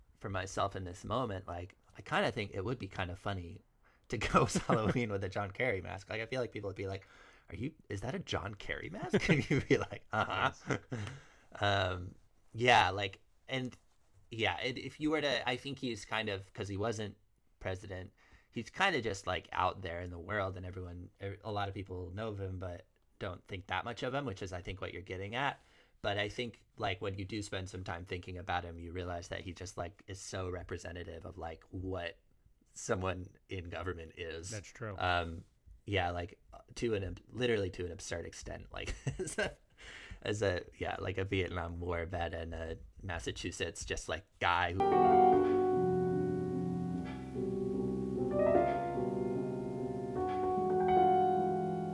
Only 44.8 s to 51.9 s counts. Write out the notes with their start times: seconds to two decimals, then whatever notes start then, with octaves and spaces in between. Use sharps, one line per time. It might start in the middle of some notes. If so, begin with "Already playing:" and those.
Already playing: F#2 D#3 G3 B3 G4 G#4 A#4 G5
44.92 D#3 G3 B3 F#4 F#5
45.05 F5
45.11 F#4 F#5
45.33 G1 F#4 F#5
45.73 F2 C3
46.12 G1
46.53 F2 C3
46.94 C2
47.34 B2 G3 C4
47.74 C2
48.15 B2 G3 C4
48.31 D5
48.39 D#5
48.46 E5
48.55 C#2 F4 F5
48.95 B2 G3 C4
49.35 C#2
49.76 B2 G3 C4
50.16 G2 F#4 F#5
50.43 F#4 F#5
50.57 E3 G#3
50.70 F#4 F#5
50.80 G5
50.88 F#5
50.96 G2 F4 F5
51.37 E3 G#3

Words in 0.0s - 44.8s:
for myself in this moment, like I kind of think it would be kind of funny to go Halloween with a John Kerry mask. Like I feel like people would be like, "Are you? Is that a John Kerry mask?" and you'd be like, "Uh huh." um, yeah, like and yeah, it, if you were to, I think he's kind of because he wasn't president. He's kind of just like out there in the world, and everyone, a lot of people know of him, but don't think that much of him, which is, I think, what you're getting at. But I think, like, when you do spend some time thinking about him, you realize that he just like is so representative of like what someone in government is. That's true. Um, yeah, like to an literally to an absurd extent, like as a, as a yeah, like a Vietnam War vet and a Massachusetts just like guy who